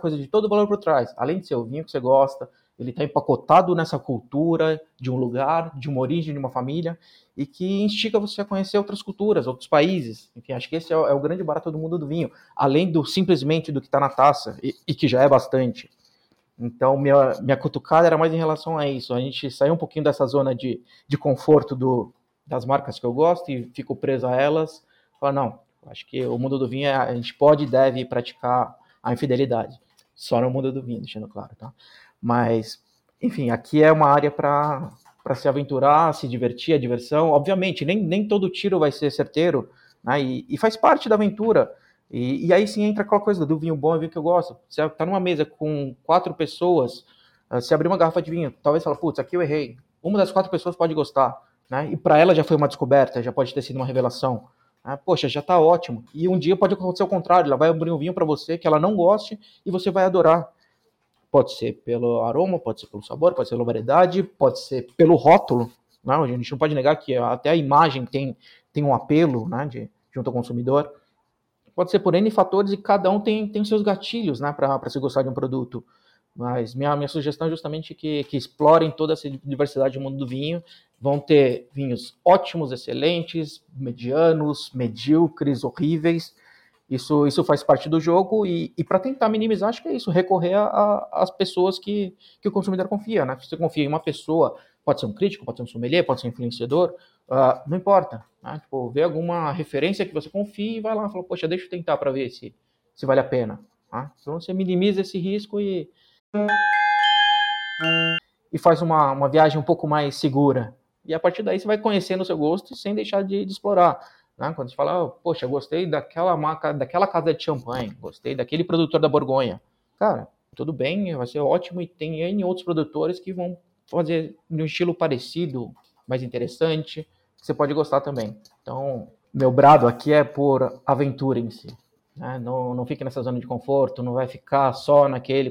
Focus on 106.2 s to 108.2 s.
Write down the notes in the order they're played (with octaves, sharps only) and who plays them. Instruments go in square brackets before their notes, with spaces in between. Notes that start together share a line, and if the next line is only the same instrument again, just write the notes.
[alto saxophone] G#3
[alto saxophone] G#5 [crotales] G6 A6
[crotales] C7
A6 G7
[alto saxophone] E3 [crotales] F6 F7